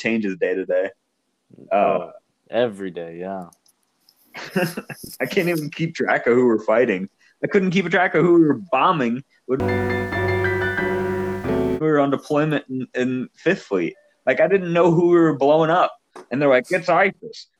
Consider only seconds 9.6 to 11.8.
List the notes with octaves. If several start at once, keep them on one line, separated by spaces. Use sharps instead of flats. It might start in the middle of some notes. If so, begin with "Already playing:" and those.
Already playing: G1 G2 F#3 B3
A6 C7
A6 C7
G1 G2 F#3 A6 C7
A6 C7
G6 B6
F#6 A6
G1 G2 F#3 G6 B6
E2 C3 F#3 A3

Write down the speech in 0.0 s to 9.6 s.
changes day to day. Uh, oh, every day, yeah. I can't even keep track of who we're fighting. I couldn't keep a track of who we were bombing when